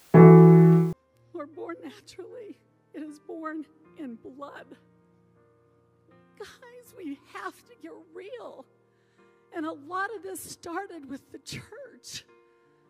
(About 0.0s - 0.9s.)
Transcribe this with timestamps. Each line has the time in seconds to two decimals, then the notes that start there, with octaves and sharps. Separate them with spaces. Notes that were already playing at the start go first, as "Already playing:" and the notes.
0.14 E3 F#4 A4